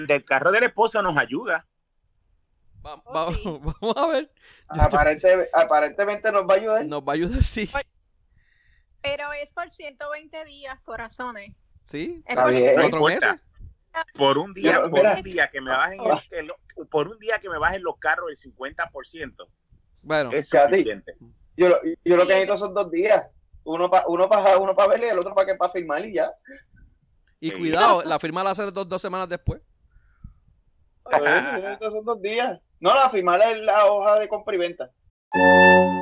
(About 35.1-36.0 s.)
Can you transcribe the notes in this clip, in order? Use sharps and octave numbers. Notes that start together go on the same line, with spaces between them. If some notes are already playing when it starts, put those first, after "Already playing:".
F#2 F#3 A5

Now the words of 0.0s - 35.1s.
el del carro del esposo nos ayuda. Va- Oh, va- sí. Vamos a ver. Aparente- aparentemente nos va a ayudar. Nos va a ayudar, sí. Pero es por 120 días, corazones. Sí. Por. Cuatro meses. Un día, Pero, por mira. un día que me bajen el- el- por un día que me bajen los carros el 50%, Bueno, es suficiente. Yo, lo- yo lo que necesito son dos días. Uno para uno pa, uno pa verle y el otro para que para firmar y ya. y Sí. cuidado, la firma la hace dos, dos semanas después. Eso, son dos días. No, la firmar es la hoja de compra y venta.